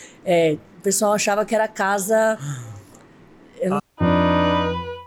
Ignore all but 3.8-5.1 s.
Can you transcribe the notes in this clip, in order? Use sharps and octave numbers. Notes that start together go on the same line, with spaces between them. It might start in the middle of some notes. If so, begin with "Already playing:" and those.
F2 D4 D#4 B4